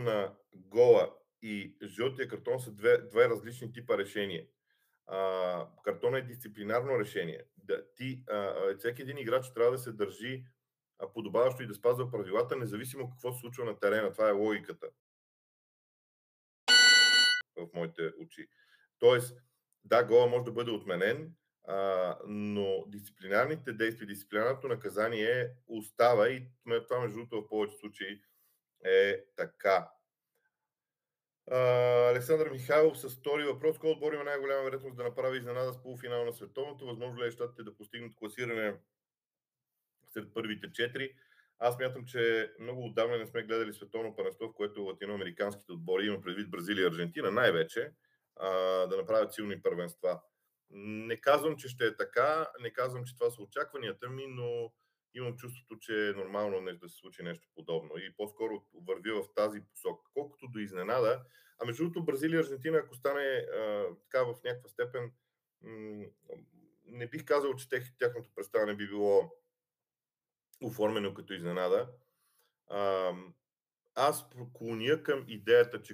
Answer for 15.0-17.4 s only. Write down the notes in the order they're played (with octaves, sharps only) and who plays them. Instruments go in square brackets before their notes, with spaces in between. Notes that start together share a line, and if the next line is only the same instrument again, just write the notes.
[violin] F#6 B6